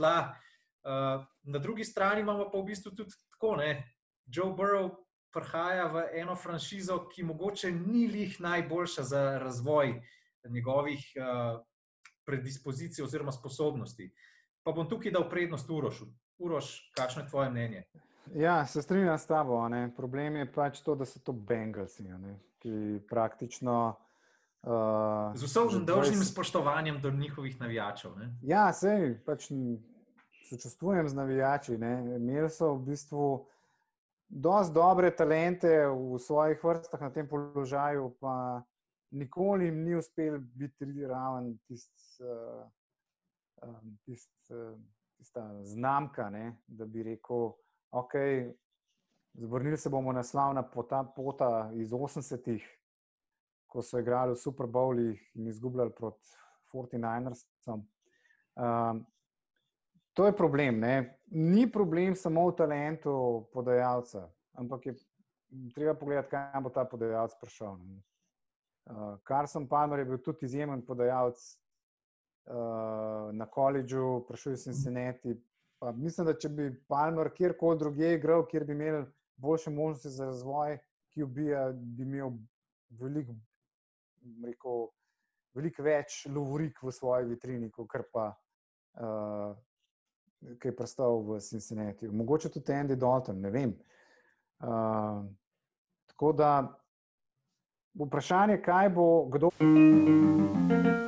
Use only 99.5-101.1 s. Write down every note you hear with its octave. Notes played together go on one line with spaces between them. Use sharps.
D#3
D#4
G2
D#3
G2
G2
F2
A#3
A#3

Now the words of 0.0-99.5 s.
tla. Uh, na drugi strani imamo pa v bistvu tudi tako, da Joe Burrow prihaja v eno franšizo, ki mogoče ni lih najboljša za razvoj njegovih. Uh, predispozicij oziroma sposobnosti. Pa bom tukaj dal prednost Urošu. Uroš, kakšno je tvoje mnenje? Ja, se strinjam s tabo. Ne. Problem je pač to, da so to Bengalsi, ne, ki praktično. Uh, Z vsem dolžnim 20... spoštovanjem do njihovih navijačev. Ne. Ja, sej, pač sočustvujem z navijači. Imeli so v bistvu dosti dobre talente v svojih vrstah na tem položaju, pa nikoli jim ni uspel biti raven tist, uh, tist, uh, tista znamka, ne, da bi rekel, ok, zvrnili se bomo na slavna pota, pota iz 80-ih, ko so igrali v Super Bowlih in izgubljali proti 49ersom. Um, to je problem. Ne? Ni problem samo v talentu podajalca, ampak je treba pogledati, kam bo ta podajalec prišel. Uh, Carson Palmer je bil tudi izjemen podajalec uh, na koledžu, prišel iz Cincinnati. Pa mislim, da če bi Palmer kjerkoli drugje igral, kjer bi imel boljše možnosti za razvoj, ki ubija, bi imel veliko velik več lovorik v svoji vitrini, kot pa uh, ki je prestal v Cincinnati. Mogoče tudi Andy Dalton, ne vem. Uh, tako da vprašanje, kaj bo, kdo